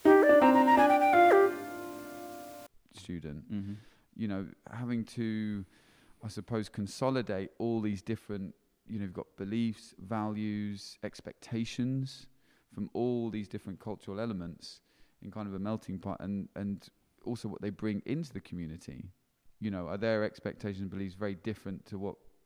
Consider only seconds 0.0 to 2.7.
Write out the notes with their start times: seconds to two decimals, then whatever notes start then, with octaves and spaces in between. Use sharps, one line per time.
0.05 D#4 G4
0.23 D5
0.29 D4
0.41 C4 A#5
0.54 A#5
0.66 A#5
0.77 D4 G#5
0.89 G5
1.01 G5
1.13 F4 F5
1.32 G4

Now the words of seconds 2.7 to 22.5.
student Mm-hmm. you know having to I suppose consolidate all these different you know you've got beliefs values expectations from all these different cultural elements in kind of a melting pot and and also what they bring into the community. You know are their expectations and beliefs very different to what